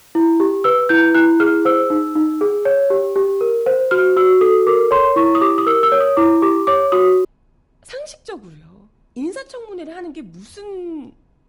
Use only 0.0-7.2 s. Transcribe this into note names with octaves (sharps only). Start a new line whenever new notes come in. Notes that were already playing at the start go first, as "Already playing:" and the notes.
E4
G4
B4 E6
E4 G6
E4 F#6
G#4 F6
C5 E6
D#4
D#4
G#4
C#5
G4
G4
A#4
C5
F#4 F6
F#4 E6
A4 D#6
A#4 D6
C#5 C6
E4 C#6
D#6
G4 D6
D#6
A#4 E6
E6
C#5
D#6
E4 D6
G4 D6
C#5 D6
F#4 D#6